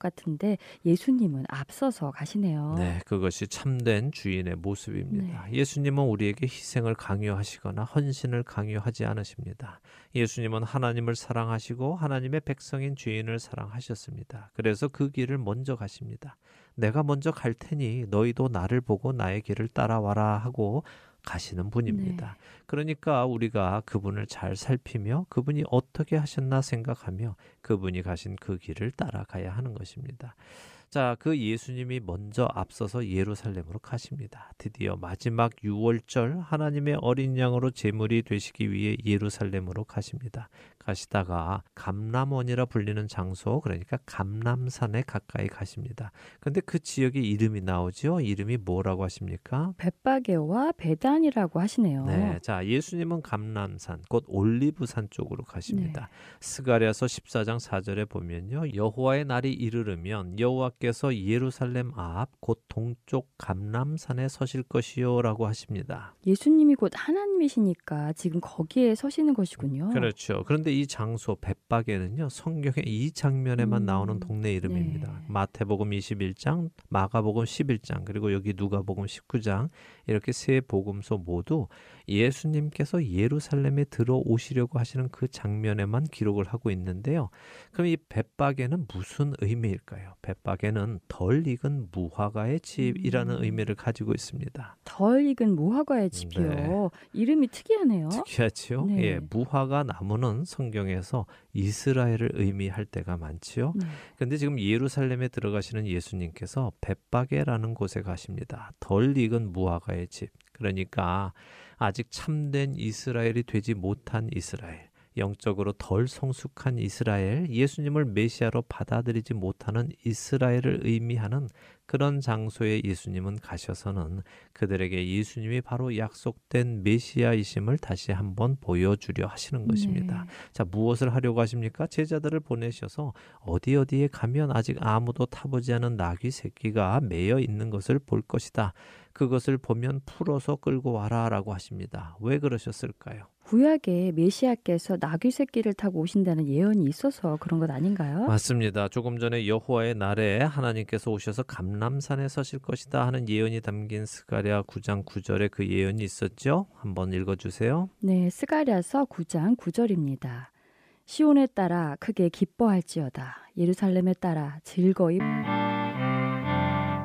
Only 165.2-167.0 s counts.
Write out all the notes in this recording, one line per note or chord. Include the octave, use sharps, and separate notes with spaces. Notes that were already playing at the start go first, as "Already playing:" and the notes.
Already playing: D3 A3
A#2 G3 D4
C3 G3 C4
F2 C3 G3 D4